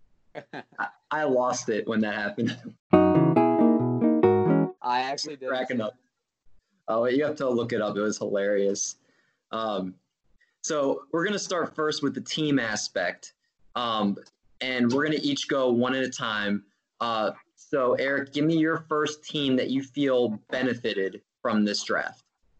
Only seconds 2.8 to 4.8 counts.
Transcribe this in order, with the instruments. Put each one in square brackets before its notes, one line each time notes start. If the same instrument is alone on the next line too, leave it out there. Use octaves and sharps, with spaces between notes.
[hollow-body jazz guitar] F#2 D#4 F#4
C#3 E3
B2 E4 G#4
A#3 D#4
B2
A#3 D#4
G#2 F#4 A#4
E3 G#3 C#4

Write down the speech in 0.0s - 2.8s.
I, I, lost it when that happened.